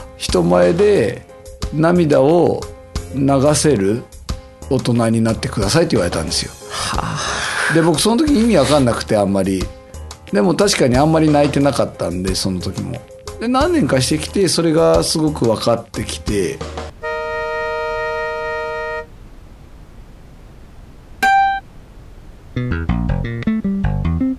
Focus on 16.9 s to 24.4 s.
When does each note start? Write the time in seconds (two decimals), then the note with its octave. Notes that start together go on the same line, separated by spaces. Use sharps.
17.03 A#4 D#5
21.23 G5
22.56 B2
22.71 E2
22.89 A#1
23.09 F1
23.24 A#2
23.47 A3
23.64 G3
23.84 G1
24.04 E2
24.21 C4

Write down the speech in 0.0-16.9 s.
人前で涙を流せる大人になってくださいって言われたんですよ。で僕その時意味わかんなくてあんまり。でも確かにあんまり泣いてなかったんでその時も。で何年かしてきてそれがすごく分かってきて